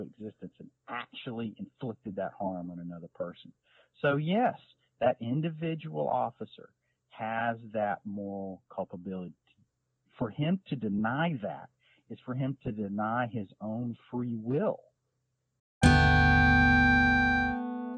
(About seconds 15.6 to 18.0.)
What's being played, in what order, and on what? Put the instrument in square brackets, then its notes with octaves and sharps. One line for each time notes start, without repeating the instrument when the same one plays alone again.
[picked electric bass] G#1 D#2 D3 [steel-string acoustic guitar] A3 B3 [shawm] G5